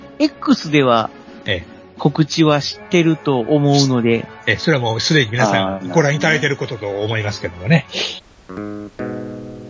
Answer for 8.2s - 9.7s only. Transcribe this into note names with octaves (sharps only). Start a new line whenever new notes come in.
F#2
G#2
G#2 B2